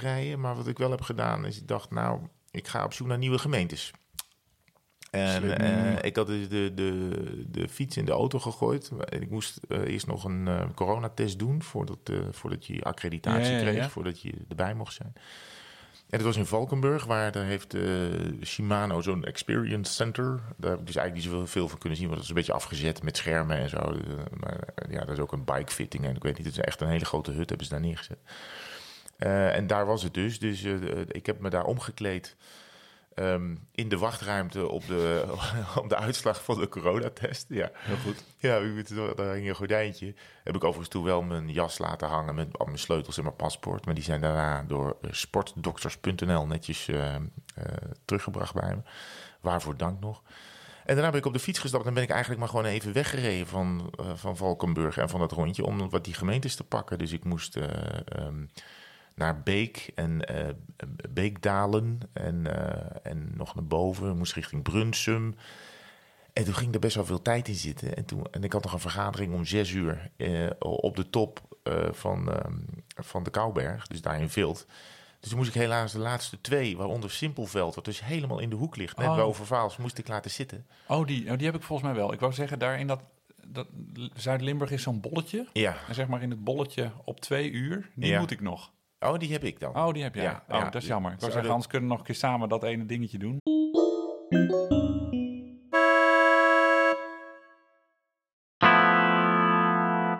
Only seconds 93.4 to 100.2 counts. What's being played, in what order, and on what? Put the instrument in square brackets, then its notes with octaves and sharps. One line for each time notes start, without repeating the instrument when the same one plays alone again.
[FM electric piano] D#4
E4 F4 A4 B4 D5 D#5
F3 C4 E4 D#5 G6
F#4 C#5
E2 A2 C#4 D4 D#5
B3
[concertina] E4 C#5
[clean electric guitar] F3 A3 B3 E4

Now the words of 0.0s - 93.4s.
rijden. Maar wat ik wel heb gedaan, is ik dacht, nou, ik ga op zoek naar nieuwe gemeentes. En uh, ik had dus de, de, de fiets in de auto gegooid. Ik moest uh, eerst nog een uh, coronatest doen voordat, voordat je accreditatie ja, ja, ja, kreeg, voordat je erbij mocht zijn. En dat was in Valkenburg, waar daar heeft Shimano zo'n experience center. Daar heb ik dus eigenlijk niet zoveel van kunnen zien, want dat is een beetje afgezet met schermen en zo. maar ja, dat is ook een bike fitting en ik weet niet, het is echt een hele grote hut, hebben ze daar neergezet. En daar was het dus, dus ik heb me daar omgekleed. Um, in de wachtruimte op de, op de uitslag van de coronatest. Ja, heel goed. Ja, daar hing een gordijntje. Heb ik overigens toen wel mijn jas laten hangen met al mijn sleutels en mijn paspoort. Maar die zijn daarna door sportdokters.nl netjes uh, uh, teruggebracht bij me. Waarvoor dank nog. En daarna ben ik op de fiets gestapt en ben ik eigenlijk maar gewoon even weggereden van, van Valkenburg en van dat rondje om wat die gemeentes te pakken. Dus ik moest um, naar Beek en uh, Beekdalen en, uh, en nog naar boven. moest richting Brunsum. En toen ging er best wel veel tijd in zitten. En, toen, en ik had nog een vergadering om zes uur uh, op de top van, van de Kouberg, dus daar in Vilt. Dus toen moest ik helaas de laatste twee, waaronder Simpelveld, wat dus helemaal in de hoek ligt, net oh. boven Vaals, moest ik laten zitten. Oh die, oh, die heb ik volgens mij wel. Ik wou zeggen, daar in dat, dat Zuid-Limburg is zo'n bolletje. Ja. En zeg maar in het bolletje op twee uur, die ja. moet ik nog. Oh, die heb ik dan. Oh, die heb jij. Ja, oh, dat is jammer. Ik wou zeggen, Hans kunnen nog een keer samen dat ene dingetje doen.